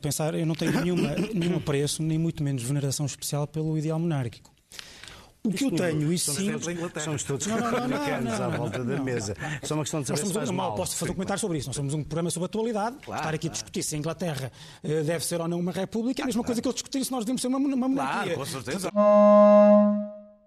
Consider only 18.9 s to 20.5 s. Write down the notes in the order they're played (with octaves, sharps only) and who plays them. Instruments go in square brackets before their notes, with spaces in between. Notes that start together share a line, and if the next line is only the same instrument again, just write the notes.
[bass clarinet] G#3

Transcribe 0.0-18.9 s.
pensar, eu não tenho nenhuma, nenhum apreço, nem muito menos veneração especial pelo ideal monárquico. O que eu tenho, isso sim. Somos todos republicanos à volta da mesa. Só uma questão de Nós saber se somos faz um, mal. posso fazer um comentário sobre isso. Nós somos um programa sobre a atualidade. Estar aqui a discutir se a Inglaterra eh, deve ser ou não uma república é a mesma coisa que eu discutir se nós devemos ser uma, uma monarquia. com certeza,